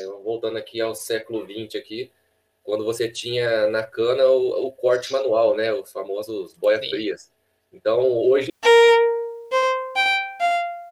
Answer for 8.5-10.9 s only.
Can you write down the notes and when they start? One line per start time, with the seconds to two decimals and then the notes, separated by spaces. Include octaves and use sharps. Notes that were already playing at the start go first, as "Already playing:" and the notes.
8.63 A#4
9.52 C5
9.96 G5
10.40 F5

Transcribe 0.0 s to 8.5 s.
é, voltando aqui ao século XX aqui, quando você tinha na cana o, o corte manual, né? Os famosos boia-frias. Então, hoje